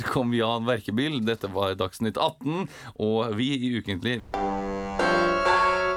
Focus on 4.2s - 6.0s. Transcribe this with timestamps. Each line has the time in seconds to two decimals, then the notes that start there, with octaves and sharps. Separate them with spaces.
4.34 G2 G4
4.99 F3 C4 D4 F#4 C#5 E5 F6
5.45 F#3 C5 A5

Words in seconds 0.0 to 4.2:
at du kom, Jan Verkebil. Dette var Dagsnytt 18. Og vi i Ukentlig